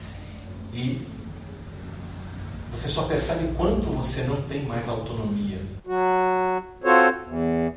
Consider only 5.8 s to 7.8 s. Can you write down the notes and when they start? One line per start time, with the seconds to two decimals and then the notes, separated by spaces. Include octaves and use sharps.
5.87 F#3 F#4
6.84 C4 F4 F#4 A4 C5 C#5
7.24 E2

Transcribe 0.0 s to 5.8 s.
E você só percebe quanto você não tem mais autonomia